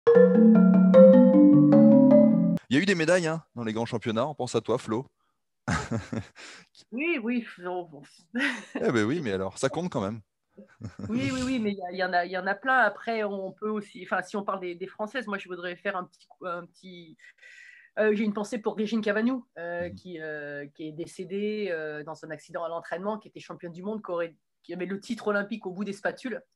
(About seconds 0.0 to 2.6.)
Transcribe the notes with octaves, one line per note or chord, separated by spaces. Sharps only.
A#4
F#3 B4
A3
F#3
F#3
G3 C5
B3
D4
D3
A3 C#5
C4
A3 D5
F3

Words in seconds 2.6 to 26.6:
Il y a eu des médailles hein, dans les grands championnats, on pense à toi, Flo. oui, oui. eh ben oui, mais alors, ça compte quand même. oui, oui, oui, mais il y, en a, il y en a plein. Après, on peut aussi, enfin, si on parle des, Françaises, moi, je voudrais faire un petit, un petit. Euh, j'ai une pensée pour Régine Cavagnou, euh, mhm. qui, euh, qui, est décédée dans un accident à l'entraînement, qui était championne du monde, qui aurait qui avait le titre olympique au bout des spatules.